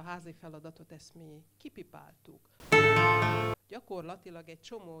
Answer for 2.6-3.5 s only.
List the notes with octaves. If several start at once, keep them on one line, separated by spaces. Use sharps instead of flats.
A2 A4
F3
A3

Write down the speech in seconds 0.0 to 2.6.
a házi feladatot ezt mi kipipáltuk.